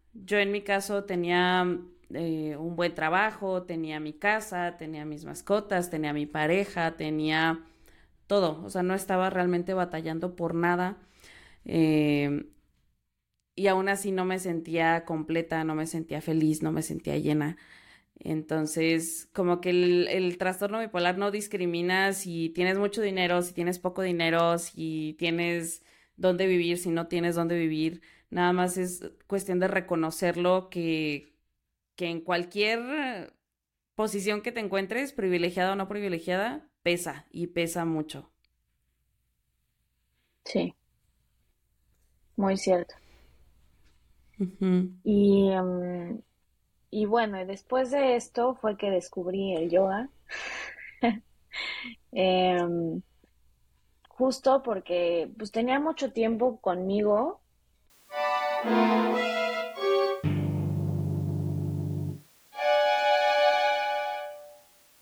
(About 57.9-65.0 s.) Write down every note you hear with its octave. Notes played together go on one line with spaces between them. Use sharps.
D5 F#5 A5 B5
A3 B3 E4 F4 A#4
B4 E5 F5
G4 C#5 C#6
G2 D3 E3 F3
D5 F#5 G#5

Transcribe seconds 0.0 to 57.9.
Yo en mi caso tenía eh, un buen trabajo, tenía mi casa, tenía mis mascotas, tenía mi pareja, tenía todo, o sea, no estaba realmente batallando por nada. Eh, y aún así no me sentía completa, no me sentía feliz, no me sentía llena. Entonces, como que el, el, trastorno bipolar no discrimina si tienes mucho dinero, si tienes poco dinero, si tienes dónde vivir, si no tienes dónde vivir. Nada más es cuestión de reconocerlo que, que en cualquier posición que te encuentres, privilegiada o no privilegiada, pesa y pesa mucho. Sí, muy cierto. Y, em, y bueno, después de esto fue que descubrí el yoga. Em, justo porque pues tenía mucho tiempo conmigo